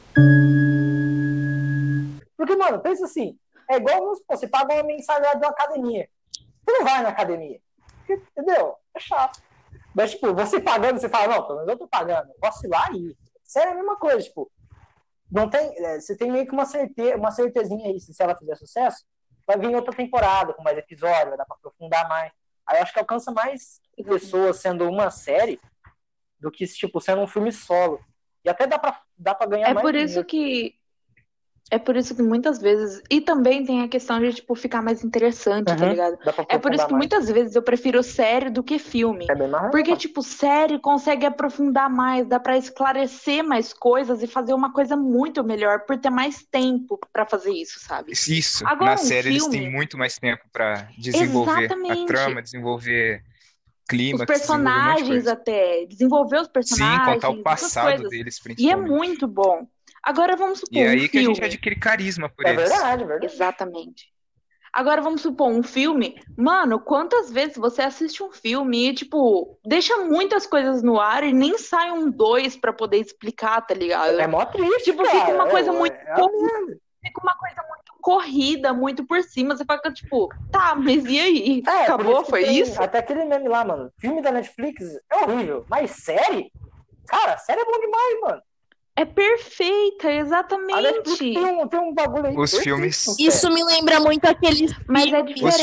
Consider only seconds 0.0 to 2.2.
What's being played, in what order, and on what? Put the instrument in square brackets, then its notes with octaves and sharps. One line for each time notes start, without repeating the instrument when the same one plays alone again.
[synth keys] C#3 D4 G#6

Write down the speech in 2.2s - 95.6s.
Porque, mano, pensa assim, é igual, supor, você paga uma mensalidade de uma academia. Você não vai na academia. Entendeu? É chato. Mas, tipo, você pagando, você fala, não, pelo menos eu tô pagando, eu posso ir lá e ir. Sério, é a mesma coisa, tipo, não tem, é, você tem meio que uma, certe, uma certezinha aí, se, se ela fizer sucesso, vai vir outra temporada com mais episódio, vai dar pra aprofundar mais. Aí eu acho que alcança mais pessoas sendo uma série do que, tipo, sendo um filme solo. E até dá pra, dá pra ganhar É mais por isso dinheiro. que. É por isso que muitas vezes. E também tem a questão de, tipo, ficar mais interessante, tá Uhum. ligado? Dá pra É por isso que mais. muitas vezes eu prefiro série do que filme. É bem mais Porque, tipo, série consegue aprofundar mais, dá pra esclarecer mais coisas e fazer uma coisa muito melhor por ter mais tempo pra fazer isso, sabe? Isso, Agora, na um série eles filme- têm muito mais tempo pra desenvolver a Exatamente. trama, desenvolver Os clima, personagens até, desenvolver os Sim, personagens, contar o passado deles, E é principalmente. muito bom. Agora vamos supor E é um aí que a filme. gente adquire carisma por É verdade, é verdade. Exatamente. Agora vamos supor um filme. Mano, quantas vezes você assiste um filme e, tipo, deixa muitas coisas no ar e nem sai um dois pra poder explicar, tá ligado? É mó triste, Tipo, cara. fica uma coisa É, muito é. Fica uma coisa muito corrida, muito por cima. Você fica, tipo, tá, mas e aí? É, Acabou? Foi tem isso? Até aquele meme lá, mano. Filme da Netflix é horrível. Mas série? Cara, série é bom demais, mano. É perfeita, A Netflix exatamente. tem um, tem um bagulho aí. Os perfeito filmes- Isso me lembra muito aqueles Mas é Os diferente.